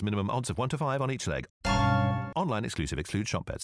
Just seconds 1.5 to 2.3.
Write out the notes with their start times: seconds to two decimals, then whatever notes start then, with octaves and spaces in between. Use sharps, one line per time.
1.65 B1 G2 C4 C#4 F5 A5 C#6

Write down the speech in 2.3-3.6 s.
Online exclusive. Excludes shop bets.